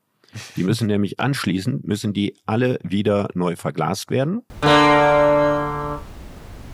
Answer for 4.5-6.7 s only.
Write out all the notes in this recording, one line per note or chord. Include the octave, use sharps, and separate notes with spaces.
D3 A#3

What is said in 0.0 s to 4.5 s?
Die müssen nämlich anschließend, müssen die alle wieder neu verglast werden.